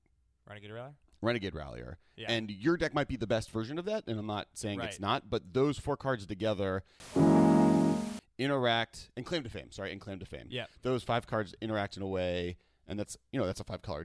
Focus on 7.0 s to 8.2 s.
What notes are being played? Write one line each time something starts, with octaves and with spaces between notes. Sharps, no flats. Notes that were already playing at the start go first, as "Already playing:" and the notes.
F#2 E3 G#3 A#3